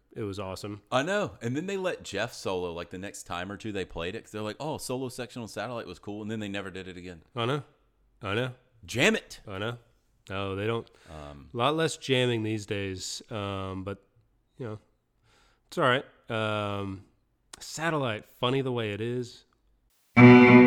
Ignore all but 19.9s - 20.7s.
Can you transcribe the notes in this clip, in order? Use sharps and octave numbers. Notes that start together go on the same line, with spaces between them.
B2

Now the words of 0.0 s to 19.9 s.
It was awesome. I know. And then they let Jeff solo like the next time or two they played it. 'cause they're like, oh, solo section on satellite was cool, and then they never did it again. I know. I know. Jam it. I know. No, they don't. a lot less jamming these days, um, but you know, it's all right. Um, satellite, funny the way it is.